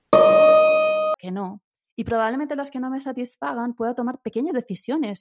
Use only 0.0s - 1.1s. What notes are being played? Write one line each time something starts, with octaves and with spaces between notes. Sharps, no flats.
D#5